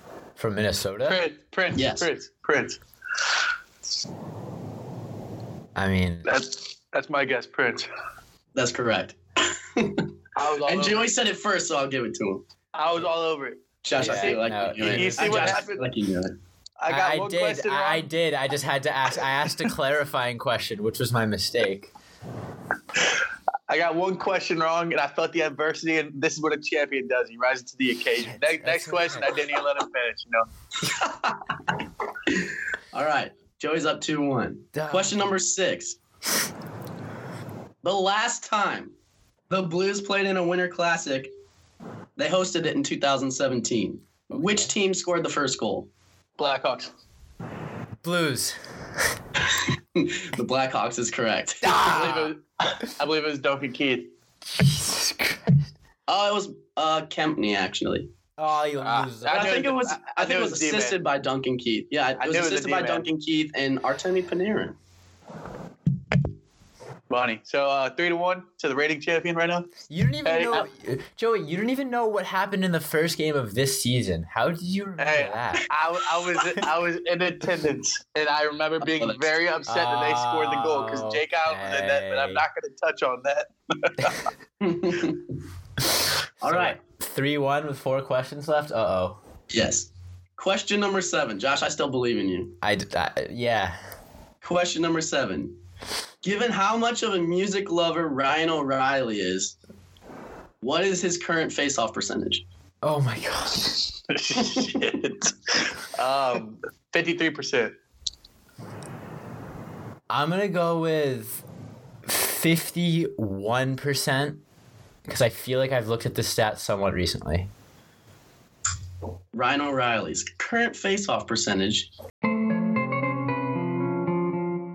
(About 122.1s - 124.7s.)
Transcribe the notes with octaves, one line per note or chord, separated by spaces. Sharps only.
A3 C5
F3 C#5
C3 C5
C#5
C#4 C5
C3 B4
F3
C#4
F3
F3